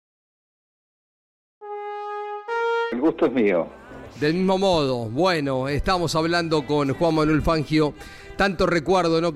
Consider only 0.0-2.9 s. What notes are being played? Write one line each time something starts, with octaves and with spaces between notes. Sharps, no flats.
G#4
A#4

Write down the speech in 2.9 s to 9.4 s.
El gusto es mío. Del mismo modo, bueno, estamos hablando con Juan Manuel Fangio, tanto recuerdo ¿no?